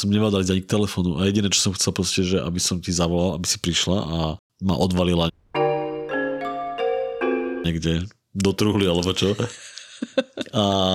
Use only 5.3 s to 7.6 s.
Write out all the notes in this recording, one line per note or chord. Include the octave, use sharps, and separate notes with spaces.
D3 D#4 F#4 A#4 D5 G5
C#4 G#4 C5
F5 D6
A#4 C5 F#5
C4 F4 F#4 A4 B4